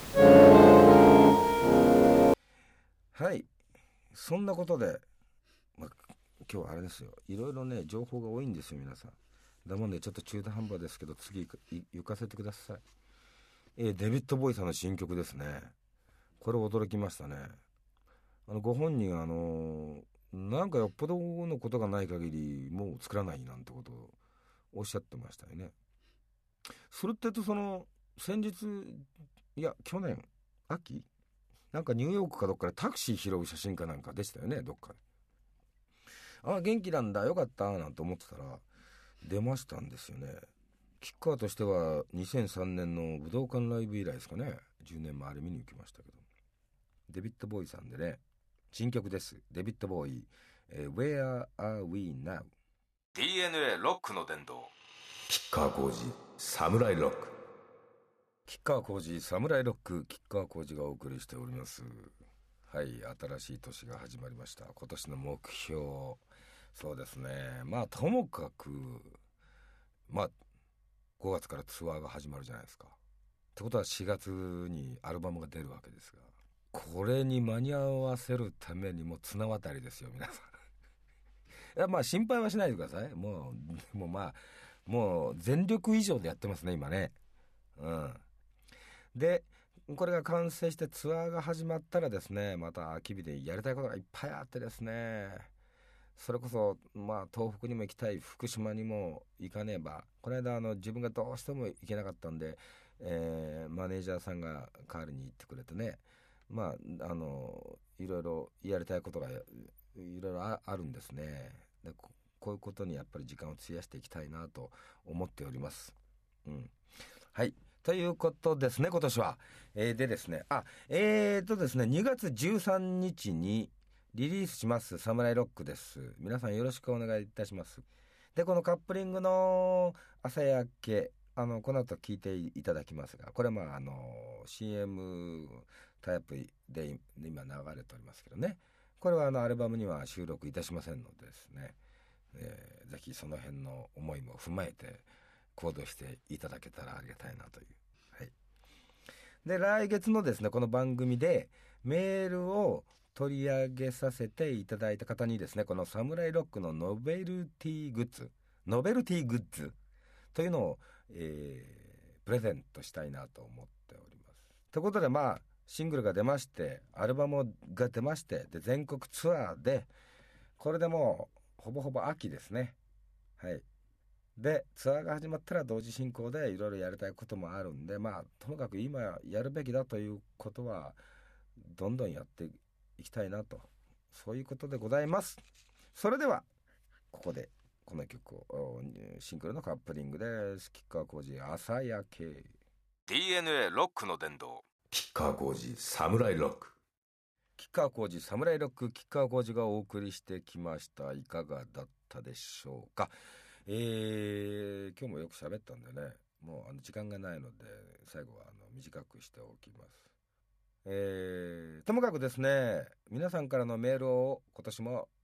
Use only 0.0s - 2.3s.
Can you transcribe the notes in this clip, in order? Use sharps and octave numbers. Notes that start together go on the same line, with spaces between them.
F#2 D3 F3 G#3 C#5
C5
A#4
E2 C#3 F3 G#3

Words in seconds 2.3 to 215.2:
はいそんなことで、まあ、今日はあれですよいろいろね情報が多いんですよ皆さんだもんでちょっと中途半端ですけど次行かせてください。えー、デビッド・ボーイさんの新曲ですね。これ驚きましたね。あのご本人あのなんかよっぽどのことがない限りもう作らないなんてことをおっしゃってましたよね。それってとその先日いや去年秋なんかニューヨークかどっかでタクシー拾う写真かなんかでしたよねどっかで。あ元気なんだよかったなんて思ってたら出ましたんですよね。キッカーとしては2003年の武道館ライブ以来ですかね。10年もあれ見に行きましたけど。デビッド・ボーイさんでね新曲です。デビッド・ボーイ、えー、Where are we now? DNA ロックの殿堂。吉川浩司サムライロック。吉川浩司サムライロック吉川浩司がお送りしております。はい新しい年が始まりました。今年の目標そうですねまあともかくまあ 5月からツアーが始まるじゃないですかっ てことは4月 にアルバムが出るわけですがこれに間に合わせるためにも綱渡りですよ皆さんいやまあ心配はしないでくださいもうもうまあもう全力以上でやってますね、今ね。うん。で、これが完成してツアーが始まったらですね、また秋日でやりたいことがいっぱいあってですね、それこそ、まあ、東北にも行きたい、福島にも行かねば、この間、あの、自分がどうしても行けなかったんで、えー、マネージャーさんが代わりに行ってくれてね、まあ、あの、いろいろやりたいことがいろいろあるんですね。でこういうことにやっぱり時間を費やしていきたいなと思っております。うん。はい。ということですね、今年は。えー、でですね、あ、えーとですね、2月13日に リリースします、サムライロックです。皆さんよろしくお願いいたします。でこのカップリングの「朝焼け」あのこの後聞いていただきますがこれはまああの CM タイプで今流れておりますけどねこれはあのアルバムには収録いたしませんのでですね、えー、ぜひその辺の思いも踏まえて行動していただけたらありがたいなという。はい、で来月のですねこの番組でメールを取り上げさせていただいた方にですねこのサムライロックのノベルティグッズノベルティグッズというのを、えー、プレゼントしたいなと思っております。ということでまあシングルが出ましてアルバムが出ましてで全国ツアーでこれでもうほぼほぼ秋ですねはいでツアーが始まったら同時進行でいろいろやりたいこともあるんでまあともかく今やるべきだということはどんどんやっていきたいなと。そういうことでございます。それではここでこの曲をシングルのカップリングです。吉川晃司朝焼け。DNA ロックの殿堂。吉川晃司サムライロック。吉川晃司サムライロック。吉川晃司がお送りしてきました。いかがだったでしょうか。えー、今日もよく喋ったんでね。もうあの時間がないので最後はあの短くしておきますえー、ともかくですね皆さんからのメールを今年も